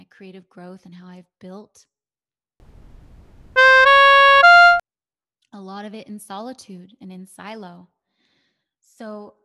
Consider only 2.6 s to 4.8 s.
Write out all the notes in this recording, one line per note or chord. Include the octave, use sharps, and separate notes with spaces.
C5
C#5
F5